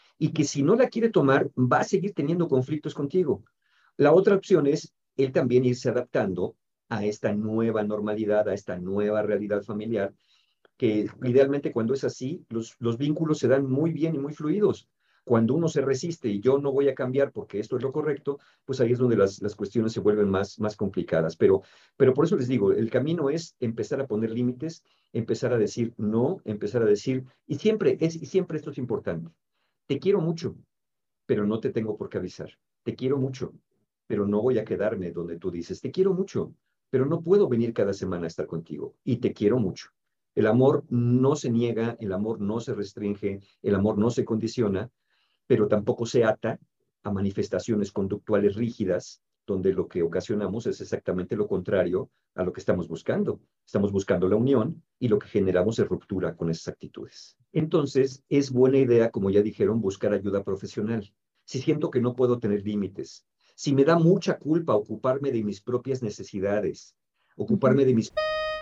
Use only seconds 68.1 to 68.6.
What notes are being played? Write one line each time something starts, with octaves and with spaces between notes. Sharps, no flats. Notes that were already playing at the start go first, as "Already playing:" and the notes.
D#5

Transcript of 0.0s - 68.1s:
y que si no la quiere tomar, va a seguir teniendo conflictos contigo. La otra opción es él también irse adaptando a esta nueva normalidad, a esta nueva realidad familiar, que idealmente cuando es así, los, los vínculos se dan muy bien y muy fluidos. Cuando uno se resiste y yo no voy a cambiar porque esto es lo correcto, pues ahí es donde las, las cuestiones se vuelven más, más complicadas. Pero, pero por eso les digo, el camino es empezar a poner límites, empezar a decir no, empezar a decir, y siempre, es, y siempre esto es importante, te quiero mucho, pero no te tengo por qué avisar. Te quiero mucho, pero no voy a quedarme donde tú dices, te quiero mucho, pero no puedo venir cada semana a estar contigo y te quiero mucho. El amor no se niega, el amor no se restringe, el amor no se condiciona, pero tampoco se ata a manifestaciones conductuales rígidas, donde lo que ocasionamos es exactamente lo contrario a lo que estamos buscando. Estamos buscando la unión y lo que generamos es ruptura con esas actitudes. Entonces, es buena idea, como ya dijeron, buscar ayuda profesional. Si siento que no puedo tener límites, si me da mucha culpa ocuparme de mis propias necesidades, ocuparme de mis